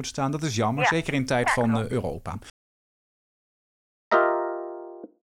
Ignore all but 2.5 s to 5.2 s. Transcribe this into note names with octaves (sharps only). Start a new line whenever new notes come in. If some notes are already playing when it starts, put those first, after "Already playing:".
F4 G4 A#4 D#5 E5 A#5